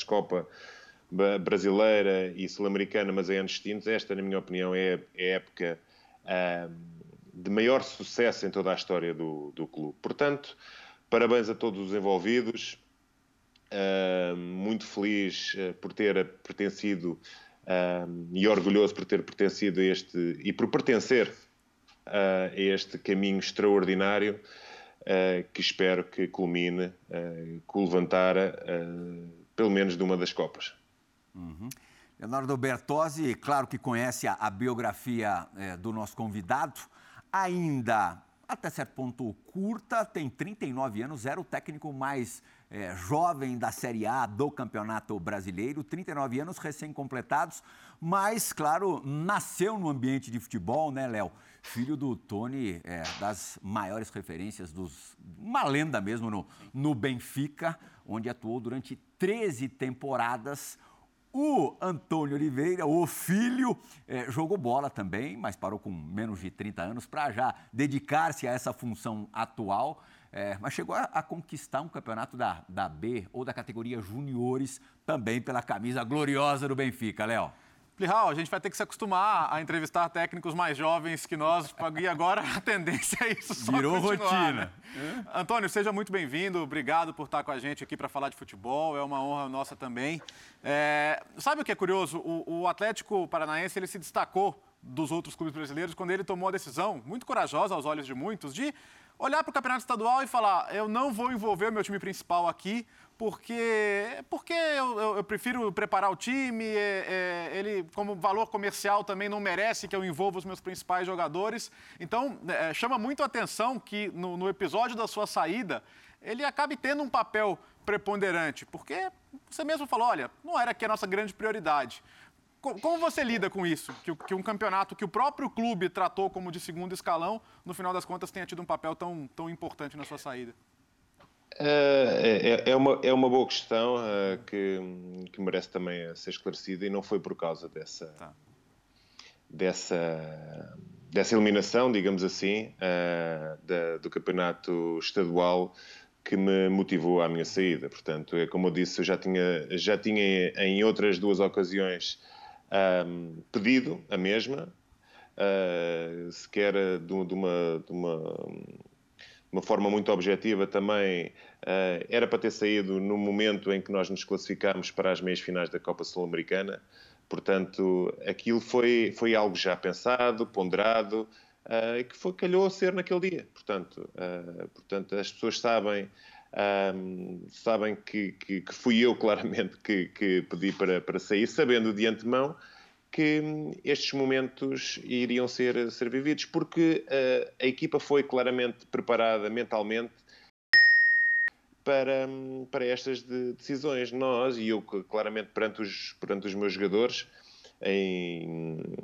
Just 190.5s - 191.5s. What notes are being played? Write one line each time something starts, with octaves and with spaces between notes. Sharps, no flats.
A#6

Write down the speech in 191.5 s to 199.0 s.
para, para estas de, decisões. Nós, e eu claramente perante os, perante os meus jogadores, em,